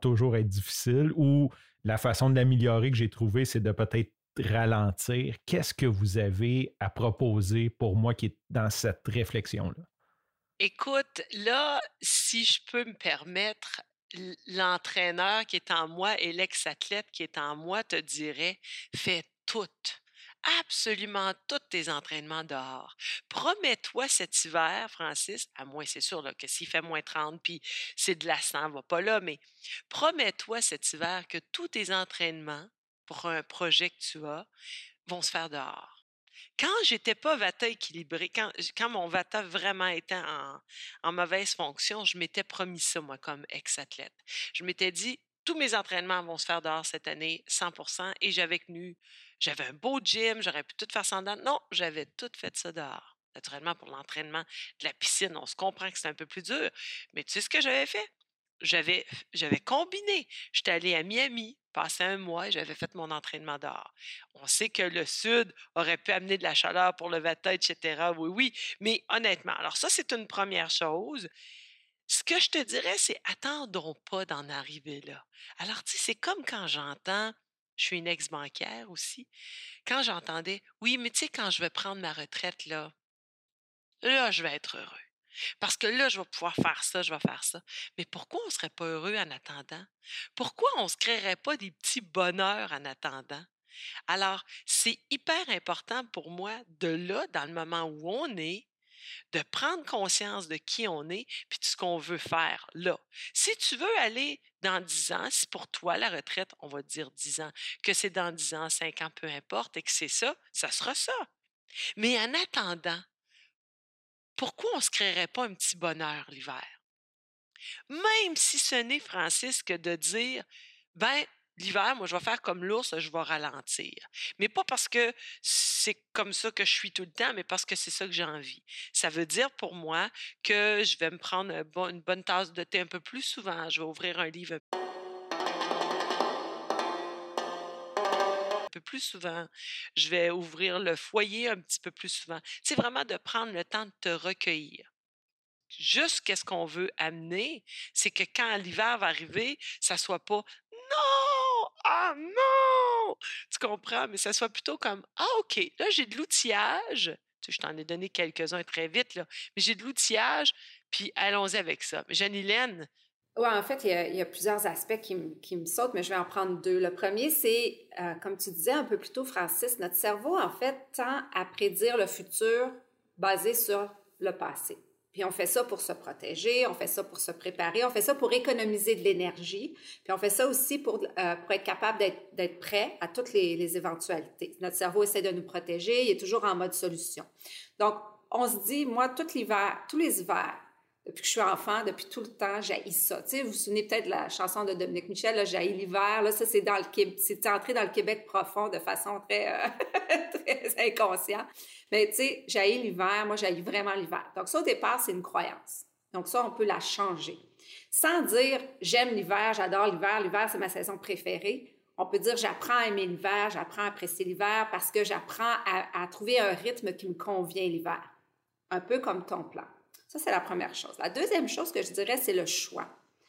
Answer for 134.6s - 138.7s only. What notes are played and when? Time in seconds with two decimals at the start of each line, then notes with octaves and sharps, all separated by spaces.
134.73 F#3
135.31 E3
135.40 F#3
135.46 F3
135.61 F3
135.71 E3
135.81 F3
135.91 F#3
136.00 F3
136.10 F3
136.20 E3
136.70 E3
136.79 F3
137.37 F3
137.97 G#3
138.05 G3
138.12 F#3
138.20 G3
138.51 G#3